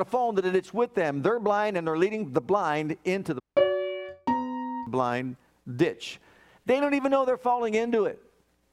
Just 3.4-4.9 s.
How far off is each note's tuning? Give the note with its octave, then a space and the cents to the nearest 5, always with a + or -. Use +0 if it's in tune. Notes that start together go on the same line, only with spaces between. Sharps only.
F#4 +0 D5 -45
B3 +45 A#5 +0